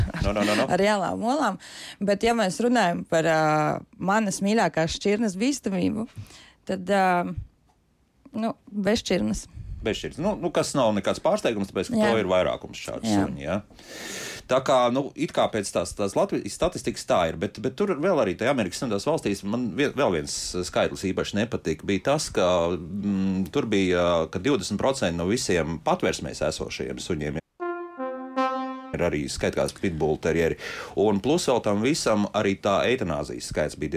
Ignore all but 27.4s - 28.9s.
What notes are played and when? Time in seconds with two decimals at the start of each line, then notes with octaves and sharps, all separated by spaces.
27.60 F4
27.98 C4
28.37 C4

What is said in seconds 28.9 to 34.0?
ir arī skaitās pitbull terrieri. Un plus vēl tam visam arī tā eitanāzijas skaits bija